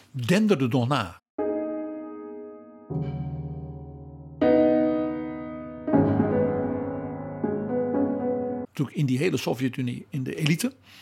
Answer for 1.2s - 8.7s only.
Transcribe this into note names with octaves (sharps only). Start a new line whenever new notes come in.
D#4 G#4
D#2 C#3 F#3
B3 D#4
D#4
G#1 F#2 F#3 G#3 C#4
G#3
B3
G#3
B3
G#3 C#4
B3